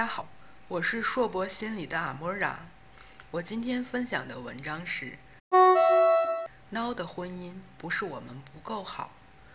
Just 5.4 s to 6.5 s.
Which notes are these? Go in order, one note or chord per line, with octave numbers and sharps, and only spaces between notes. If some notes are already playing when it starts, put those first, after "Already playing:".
F#4
E5